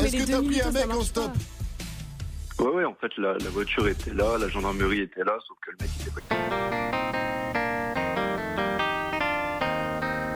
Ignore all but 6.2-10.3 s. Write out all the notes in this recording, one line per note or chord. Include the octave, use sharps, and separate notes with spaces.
C2 A#2 F3 A3
G3 A#3
A#3 D4
C4 D#4
C4 D#4
A#3 D4
F2 D#3 C4 D#4
G3 A#3
A3
G3 A#3
D#4 G4
D#4
D4 F4
D#2 D#3 C4 D#4
C4 D#4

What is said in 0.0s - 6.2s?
mais Est-ce les que t'as pris demi-mythos, un mec en stop? Ouais, ouais, en fait, la, la voiture était là, la gendarmerie était là, sauf que le mec, il était pas